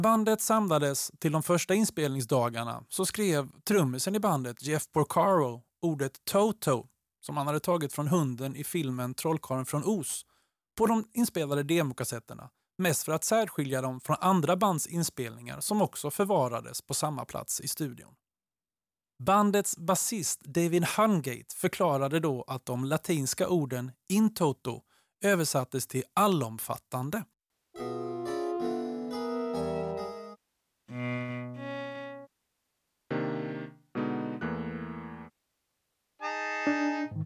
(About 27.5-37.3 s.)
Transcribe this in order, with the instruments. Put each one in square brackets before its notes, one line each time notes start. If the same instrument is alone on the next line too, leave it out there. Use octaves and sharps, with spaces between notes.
[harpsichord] B2 E5 [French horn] F4 [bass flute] G#4
[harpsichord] C#4 E4 D5 [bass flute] G#4
[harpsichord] D3 E3 [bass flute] B3
[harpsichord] G#4 B4 [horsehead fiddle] A#4 E5
[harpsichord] E2 G#5 C#6 [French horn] G3
[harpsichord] G#3
[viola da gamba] B2
C#4
[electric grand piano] C3 D#3 A#3 D4
B2 D3 G#3 B3 D#4
E2 E3 A3 A#3 F#6
[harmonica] D#4 G#4 A5
[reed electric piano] D4
G#2 D#3